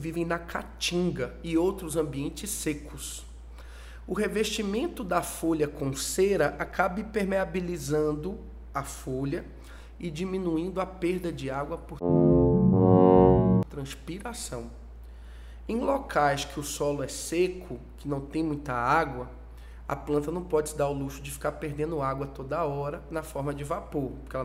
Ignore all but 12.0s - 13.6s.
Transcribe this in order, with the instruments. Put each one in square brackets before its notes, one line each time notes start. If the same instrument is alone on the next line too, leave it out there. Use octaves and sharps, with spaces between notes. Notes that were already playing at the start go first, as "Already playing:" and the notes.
Already playing: [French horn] F2
[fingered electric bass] D#3 F#3
A3
C2
C3 F#3 A3
[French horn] F#2 [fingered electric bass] A2
[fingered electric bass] F3 A#3
C2
A#2 F#3